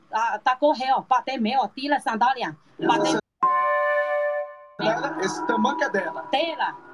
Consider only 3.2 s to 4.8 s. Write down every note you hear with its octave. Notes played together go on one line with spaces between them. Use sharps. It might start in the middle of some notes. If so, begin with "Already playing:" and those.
D5 F#5 C6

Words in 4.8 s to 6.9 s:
dela, esse tamanho é dela. tela,